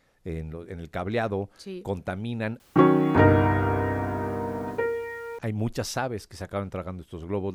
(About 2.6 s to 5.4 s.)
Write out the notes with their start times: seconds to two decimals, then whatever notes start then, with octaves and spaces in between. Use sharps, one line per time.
2.76 D#3 F#3 C#4
3.15 G1 C2 D#4 A#4
4.78 A#4